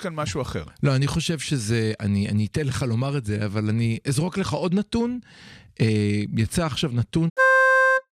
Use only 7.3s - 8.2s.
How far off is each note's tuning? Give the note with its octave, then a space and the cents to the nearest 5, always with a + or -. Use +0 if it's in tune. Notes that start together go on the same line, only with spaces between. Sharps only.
C5 +5